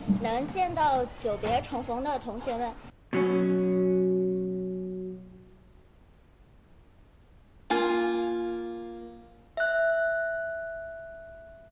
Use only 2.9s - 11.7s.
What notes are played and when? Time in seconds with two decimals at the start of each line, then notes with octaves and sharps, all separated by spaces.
3.13 B2 F#3 C#4
7.70 A#3 F4 G#5
9.57 E5 F#6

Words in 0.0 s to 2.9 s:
能见到久别重逢的同学们。